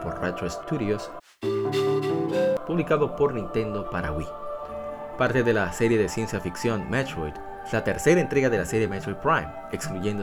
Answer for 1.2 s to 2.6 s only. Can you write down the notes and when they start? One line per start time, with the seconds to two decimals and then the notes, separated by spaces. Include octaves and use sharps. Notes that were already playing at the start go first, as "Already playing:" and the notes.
1.43 A2 G4
1.65 D3
1.72 G4
1.87 D3
2.02 G4
2.10 E3
2.28 A4
2.32 G3 C5